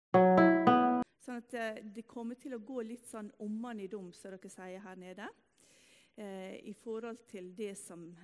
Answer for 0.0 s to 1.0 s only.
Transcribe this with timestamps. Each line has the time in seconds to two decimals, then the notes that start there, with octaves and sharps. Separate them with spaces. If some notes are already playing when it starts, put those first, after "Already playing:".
0.14 F#3
0.37 E4
0.67 B3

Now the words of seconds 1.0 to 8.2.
Sånn at eh, det kommer til å gå litt sånn omman i dum, som dere sier her nede, eh, i forhold til det som